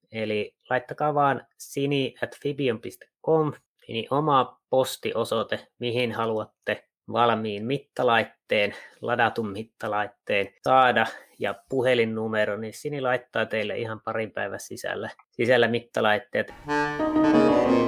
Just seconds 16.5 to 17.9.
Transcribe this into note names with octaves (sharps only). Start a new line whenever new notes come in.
D3
D#4
D#4
D3
C#3 A#3
B2 D4
A#2 C4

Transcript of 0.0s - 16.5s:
Eli laittakaa vaan sini at fibion.com, niin oma postiosoite, mihin haluatte valmiin mittalaitteen, ladatun mittalaitteen saada ja puhelinnumero, niin Sini laittaa teille ihan parin päivän sisällä, sisällä mittalaitteet.